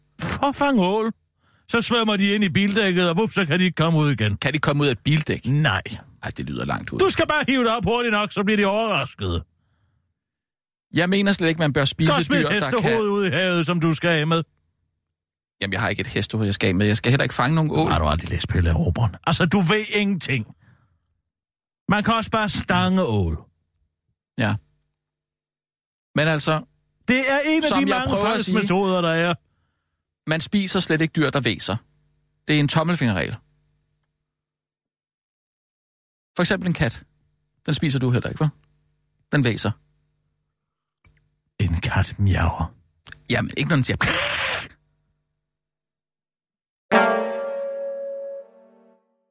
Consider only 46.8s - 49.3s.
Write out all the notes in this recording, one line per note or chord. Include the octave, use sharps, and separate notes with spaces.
G3 A3 A#3 C#5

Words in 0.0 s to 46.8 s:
For at fange ål. Så svømmer de ind i bildækket, og vup, så kan de ikke komme ud igen. Kan de komme ud af et bildæk? Nej. Ej, det lyder langt ud. Du skal bare hive det op hurtigt nok, så bliver de overrasket. Jeg mener slet ikke, man bør spise dyr, der kan... ud i havet, som du skal have med. Jamen, jeg har ikke et hestehoved, jeg skal af med. Jeg skal heller ikke fange nogen ål. Har du aldrig læst Pelle Robren? Altså, du ved ingenting. Man kan også bare stange ål. Ja. Men altså, Det er en af de mange prøver at sige- metoder, der er. man spiser slet ikke dyr, der væser. Det er en tommelfingerregel. For eksempel en kat. Den spiser du heller ikke, hva'? Den væser. En kat miaver. Jamen, ikke når den siger...